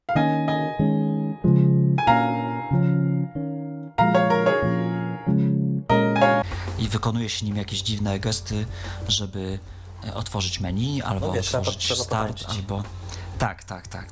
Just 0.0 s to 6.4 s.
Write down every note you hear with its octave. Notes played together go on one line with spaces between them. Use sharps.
F5
D#3 A#3 C#4 D#5 G#5
D#5 G#5
D#3 G#3 C#4
C#3 F3 G#3
G#5
A#2 A#3 C#4 F5 A#5
C#3 F3 C#4
D#3 C#4
A#2 F3 G#3 F5 A#5
C#5 F5
A#4
G#4 C#5
A#2 F3 C#4
C#3 F3 G#3 C#4
A#2 G#3 C#4 A#4 D#5
G#5
C#5 F5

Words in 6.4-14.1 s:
i wykonuje się nim jakieś dziwne gesty, żeby y, otworzyć meni, albo no wiesz, otworzyć start, albo tak, tak, tak.